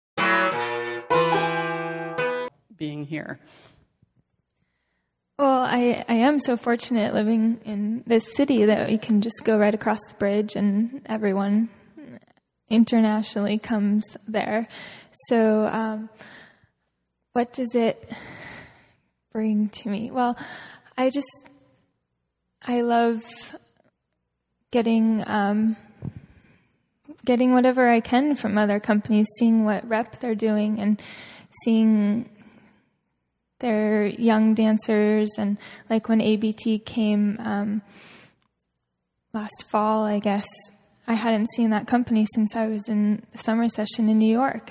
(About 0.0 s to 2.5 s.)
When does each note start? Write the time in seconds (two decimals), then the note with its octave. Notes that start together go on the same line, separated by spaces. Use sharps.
0.17 A2 F#3 G3
0.52 A#2
1.10 E3 F4 B4
1.32 G4 G#5
2.18 B3